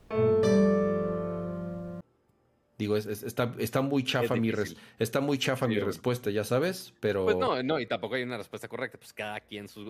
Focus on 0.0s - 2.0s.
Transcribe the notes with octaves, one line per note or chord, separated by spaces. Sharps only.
G2 A#2 A3
G1 F3 G3 D5